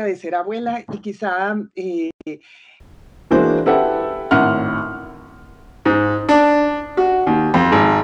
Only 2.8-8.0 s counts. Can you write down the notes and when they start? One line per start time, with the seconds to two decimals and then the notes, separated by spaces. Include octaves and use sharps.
3.31 E3 G#3 A#3 D4 F#4 C5
3.66 E4 G4 A4 B4 E5 F#5
4.31 G#1 A2 F#5 F6
5.85 G#2
6.29 D4
6.97 F#4
7.27 D#2
7.54 F2
7.72 G#1